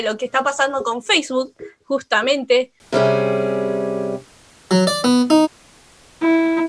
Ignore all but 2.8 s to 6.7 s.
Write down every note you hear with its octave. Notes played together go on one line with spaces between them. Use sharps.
C3 G3 C#4 G#4
F#3
D5
B3
D#4
E4